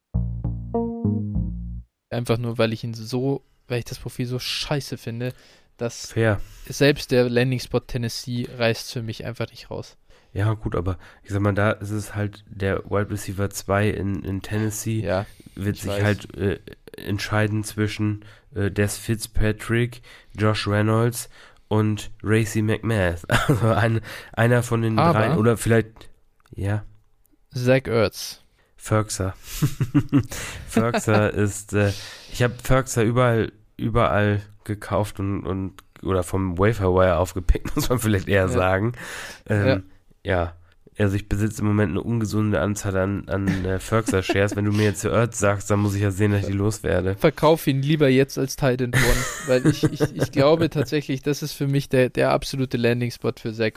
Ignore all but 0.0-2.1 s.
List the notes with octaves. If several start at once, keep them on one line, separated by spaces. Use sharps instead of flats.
A#1
A#1
A#3
G#2
A#1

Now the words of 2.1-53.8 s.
Einfach nur, weil ich ihn so, weil ich das Profil so scheiße finde, dass Fair. selbst der Landing-Spot Tennessee reißt für mich einfach nicht raus. Ja, gut, aber ich sag mal, da ist es halt der Wide Receiver 2 in, in Tennessee, Ja, wird ich sich weiß. halt äh, entscheiden zwischen äh, Des Fitzpatrick, Josh Reynolds und Racy McMath. Also ein, einer von den Aber- dreien, oder vielleicht, ja, Zach Ertz. Ferkser. Ferkser ist, äh, ich habe Ferkser überall, überall gekauft und, und oder vom Waferwire aufgepickt, muss man vielleicht eher Ja. sagen. Ähm, ja. also ich besitze im Moment eine ungesunde Anzahl an, an äh, Ferguson Shares. Wenn du mir jetzt Earth sagst, dann muss ich ja sehen, dass ich die loswerde. Verkauf ihn lieber jetzt als Titan One, weil ich, ich, ich glaube tatsächlich, das ist für mich der, der absolute Landing-Spot für Zach